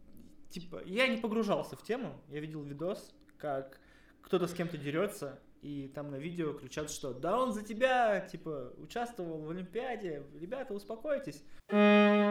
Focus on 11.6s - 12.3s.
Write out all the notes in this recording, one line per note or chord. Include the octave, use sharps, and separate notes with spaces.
G#3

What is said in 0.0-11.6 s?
типа, я не погружался в тему, я видел видос, как кто-то с кем-то дерется, и там на видео кричат, что да он за тебя, типа, участвовал в Олимпиаде, ребята, успокойтесь.